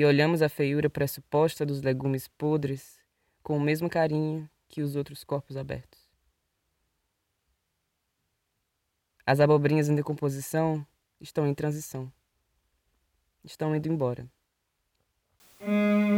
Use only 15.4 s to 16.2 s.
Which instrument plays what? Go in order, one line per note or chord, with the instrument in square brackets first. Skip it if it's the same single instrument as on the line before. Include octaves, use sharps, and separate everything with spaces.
[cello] G#3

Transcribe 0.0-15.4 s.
olhamos a feiura pressuposta dos legumes podres com o mesmo carinho que os outros corpos abertos. As abobrinhas em decomposição estão em transição. Estão indo embora.